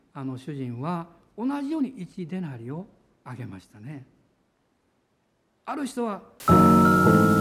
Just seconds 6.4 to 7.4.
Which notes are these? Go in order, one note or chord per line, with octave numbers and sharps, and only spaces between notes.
F#1 F#2 D#3 F#3 A#3 E6
F6
G#2 E3 A3 C4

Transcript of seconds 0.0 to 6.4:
あの主人は 同じように1デナリを あげましたね。ある人は